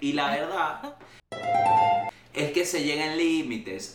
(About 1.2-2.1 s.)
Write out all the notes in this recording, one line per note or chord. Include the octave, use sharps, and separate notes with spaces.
E5
F5
G5
A5
F5